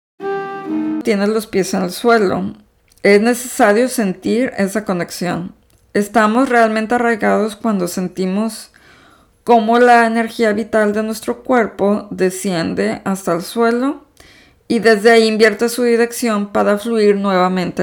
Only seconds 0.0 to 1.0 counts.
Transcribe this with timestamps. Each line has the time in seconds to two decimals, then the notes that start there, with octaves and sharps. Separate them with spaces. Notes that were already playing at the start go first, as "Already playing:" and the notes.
0.22 G4
0.69 A3 D#4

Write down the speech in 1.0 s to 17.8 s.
tiene los pies en el suelo, es necesario sentir esa conexión. Estamos realmente arraigados cuando sentimos cómo la energía vital de nuestro cuerpo desciende hasta el suelo y desde ahí invierte su dirección para fluir nuevamente